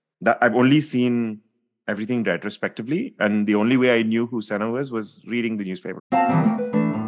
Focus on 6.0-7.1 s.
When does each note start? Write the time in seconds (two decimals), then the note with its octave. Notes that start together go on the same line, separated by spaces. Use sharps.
6.12 C4 F#4 F5 A5 A#5
6.29 D#3 E3 F#3 G3 C4
6.44 A3 A#3 G5
6.58 B4
6.73 E3 A3 D4
6.93 F#2 A2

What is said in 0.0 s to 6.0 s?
that. I've only seen everything retrospectively, and the only way I knew who Senna was was reading the newspaper